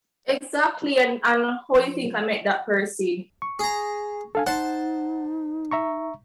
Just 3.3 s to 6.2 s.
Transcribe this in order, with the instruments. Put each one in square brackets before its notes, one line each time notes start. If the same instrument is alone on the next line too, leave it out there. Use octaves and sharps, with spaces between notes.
[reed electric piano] C#6
[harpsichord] G#4 A#5 [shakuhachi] G#5
[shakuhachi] D4 [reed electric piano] A4 F5 G#5
[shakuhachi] D#4 [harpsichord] C5 A5 [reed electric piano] F#5
[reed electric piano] E5 A#5 C#6